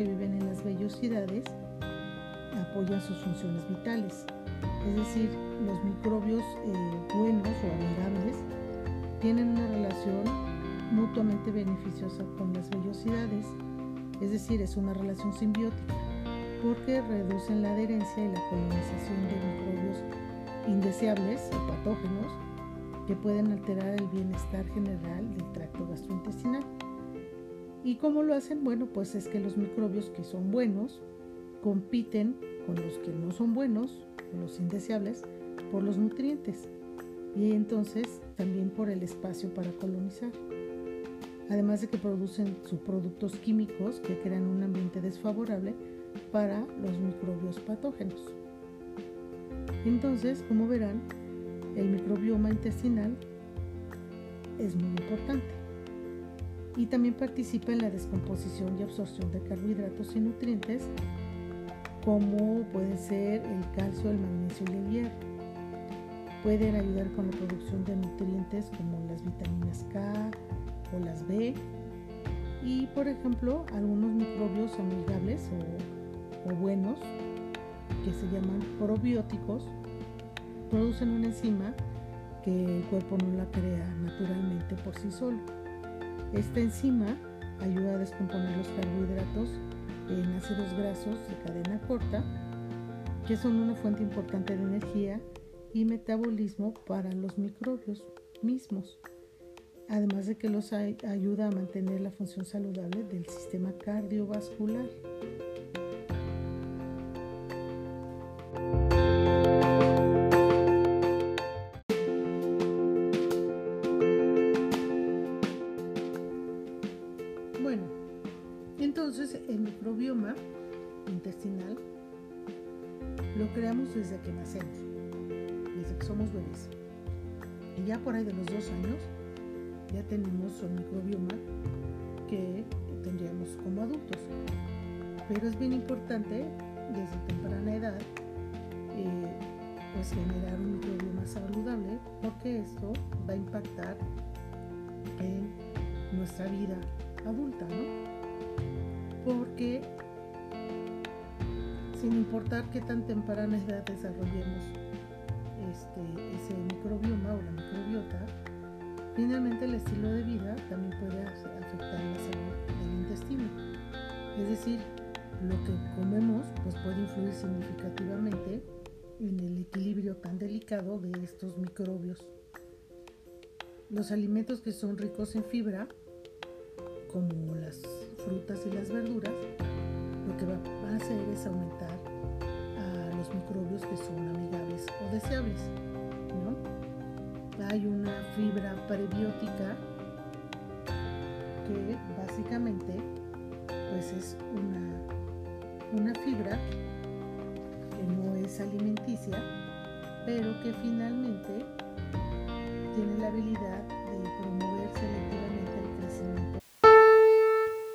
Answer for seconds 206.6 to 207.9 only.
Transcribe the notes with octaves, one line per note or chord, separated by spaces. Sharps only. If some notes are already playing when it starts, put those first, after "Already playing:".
A4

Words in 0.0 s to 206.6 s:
viven en las vellosidades apoyan sus funciones vitales, es decir, los microbios eh, buenos o amigables tienen una relación mutuamente beneficiosa con las vellosidades, es decir, es una relación simbiótica, porque reducen la adherencia y la colonización de microbios indeseables o patógenos que pueden alterar el bienestar general del tracto gastrointestinal. ¿Y cómo lo hacen? Bueno, pues es que los microbios que son buenos compiten con los que no son buenos, los indeseables, por los nutrientes y entonces también por el espacio para colonizar. Además de que producen subproductos químicos que crean un ambiente desfavorable para los microbios patógenos. Entonces, como verán, el microbioma intestinal es muy importante y también participa en la descomposición y absorción de carbohidratos y nutrientes como pueden ser el calcio, el magnesio y el hierro Pueden ayudar con la producción de nutrientes como las vitaminas K o las B. Y por ejemplo, algunos microbios amigables o, buenos, que se llaman probióticos, producen una enzima que el cuerpo no la crea naturalmente por sí solo. Esta enzima ayuda a descomponer los carbohidratos en ácidos grasos de cadena corta, que son una fuente importante de energía y metabolismo para los microbios mismos, además de que los ayuda a mantener la función saludable del sistema cardiovascular. Bueno, entonces el microbioma intestinal lo creamos desde que nacemos, desde que somos bebés. Y ya por ahí de los dos años ya tenemos un microbioma que tendríamos como adultos. Pero es bien importante desde temprana edad eh, pues generar un microbioma saludable porque esto va a impactar en nuestra vida adulta, ¿no? Porque sin importar qué tan temprana edad desarrollemos este, ese microbioma o la microbiota, finalmente el estilo de vida también puede afectar la salud del intestino. Es decir, lo que comemos pues puede influir significativamente en el equilibrio tan delicado de estos microbios. Los alimentos que son ricos en fibra, como las frutas y las verduras, lo que va a hacer es aumentar a los microbios que son amigables o deseables. Hay una fibra prebiótica que básicamente pues es una, una fibra que no es alimenticia, pero que finalmente tiene la habilidad de promover selectivamente el crecimiento